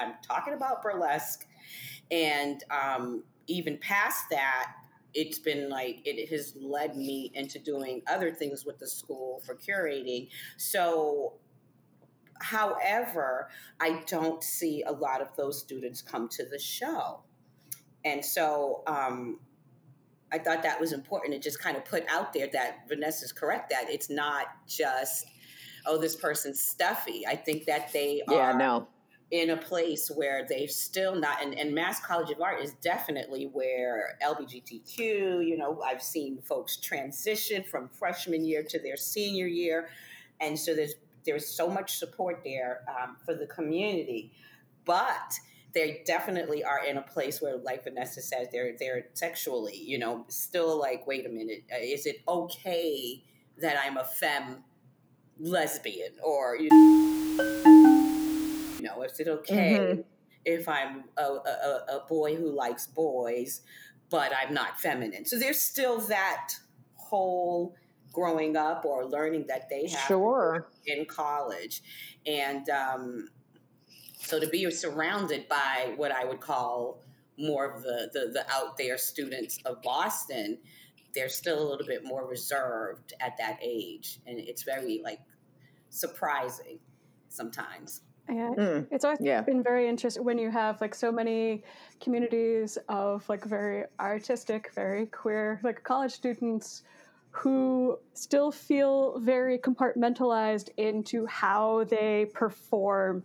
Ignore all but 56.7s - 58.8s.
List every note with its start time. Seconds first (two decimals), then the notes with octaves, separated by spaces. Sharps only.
56.71 D#4
57.39 C#5
57.65 D#4
57.84 C#4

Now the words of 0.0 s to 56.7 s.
I'm talking about burlesque. And um, even past that, it's been like it has led me into doing other things with the school for curating. So however, I don't see a lot of those students come to the show. And so um, I thought that was important to just kind of put out there that Vanessa's correct that it's not just, oh, this person's stuffy. I think that they Yeah, are no. In a place where they've still not, and, and Mass College of Art is definitely where LBGTQ, you know, I've seen folks transition from freshman year to their senior year. And so there's, there's so much support there um, for the community. But they definitely are in a place where, like Vanessa says, they're they're sexually, you know, still like, wait a minute, uh, is it okay that I'm a femme lesbian, or you